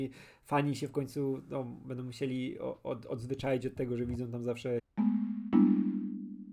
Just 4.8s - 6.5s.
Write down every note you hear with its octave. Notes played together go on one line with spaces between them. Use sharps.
G#3 A3 B3
G3 G#3 A#3 B3 D4 E4